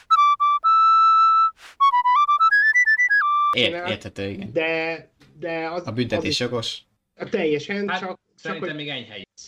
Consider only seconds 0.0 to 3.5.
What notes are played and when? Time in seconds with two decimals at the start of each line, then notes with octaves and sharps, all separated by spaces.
0.11 E6
0.17 D6
0.40 D6
0.64 E6
1.81 C#6
1.92 B5
2.04 B5
2.16 D6
2.28 D6
2.40 E6
2.51 G#6
2.62 A6
2.74 B6
2.86 A6
2.98 B6
3.10 G#6
3.21 D6